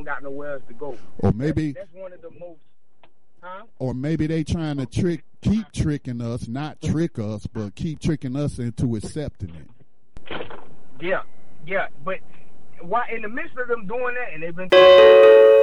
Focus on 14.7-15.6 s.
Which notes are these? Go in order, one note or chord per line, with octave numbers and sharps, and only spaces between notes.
F#4 C#5
A4
A4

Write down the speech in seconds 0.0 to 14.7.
got nowhere else to go. Or maybe that's, that's one of the most Huh? Or maybe they trying to trick, keep tricking us, not trick us, but keep tricking us into accepting it. Yeah, yeah, but why in the midst of them doing that, and they've been